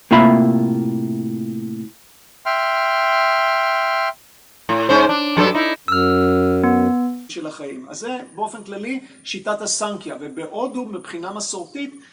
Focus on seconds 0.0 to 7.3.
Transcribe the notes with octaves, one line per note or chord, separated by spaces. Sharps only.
A2 C3 A#3 F4 E5 B5
E5 G5 C6 F6
A2
G#2 C#4 C5
D4
G2 F#3 A4
D#4 E4
F#2 E6 F6
B3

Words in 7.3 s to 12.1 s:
של החיים. אז זה באופן כללי שיטת הסנקיה, ובהודו מבחינה מסורתית